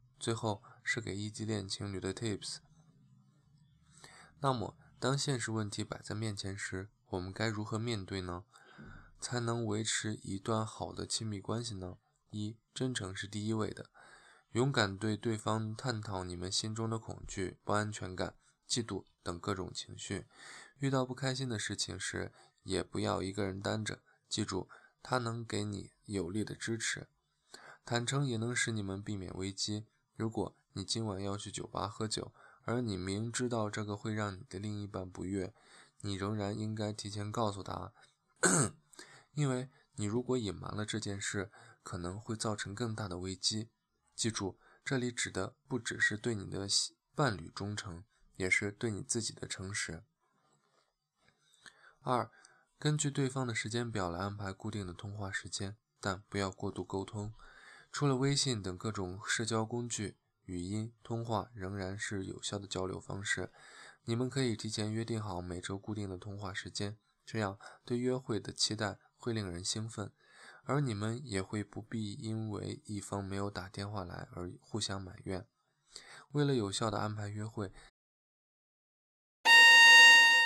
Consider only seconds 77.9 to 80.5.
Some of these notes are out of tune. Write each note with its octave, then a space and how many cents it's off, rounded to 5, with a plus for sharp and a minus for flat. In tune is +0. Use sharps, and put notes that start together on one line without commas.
A#5 -10